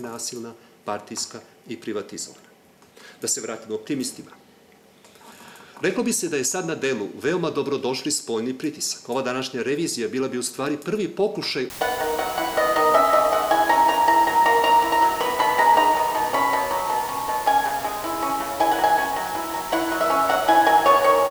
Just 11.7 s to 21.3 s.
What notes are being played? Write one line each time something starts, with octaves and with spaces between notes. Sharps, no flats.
B3 F#5
D#3
F#3 F#5
E4 F#5
B3 D#5
D#3 D#5
C#4 E5
C#3 D#5
G#3 F#5
E4 G#5
C#4 A#5
C#3 A#5
E4 A#5
F#3 A#5
A#3 A#5
F#3 A#5
E4
A#5
F#3
B3 B5
B2 B5
G#3 A#5
D#4 A#5
B3
B2
C#4 B5
B2
F#3
B2
C#4
B2
C#4 G#5
C#3
G#3
E4
C#4
C#3
E4 G#5
F#5
F#3
G#5
C#4
F#3
E4
F#3
E4 F#5
F#3
E5
C#4
F#3 F#5
E4 G#5
F#3 G#5
B3 C#5
D#3 C#5